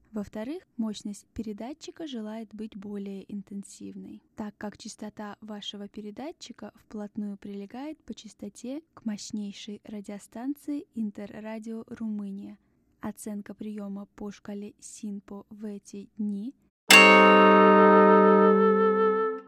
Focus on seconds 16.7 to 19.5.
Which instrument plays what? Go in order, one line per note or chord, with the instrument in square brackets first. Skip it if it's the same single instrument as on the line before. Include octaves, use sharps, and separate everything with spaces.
[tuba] G3 [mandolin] C4 C#5 [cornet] D#4 [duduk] A4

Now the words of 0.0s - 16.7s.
Во-вторых, мощность передатчика желает быть более интенсивной, так как частота вашего передатчика вплотную прилегает по частоте к мощнейшей радиостанции Интеррадио Румыния– Оценка приема по шкале СИНПО в эти дни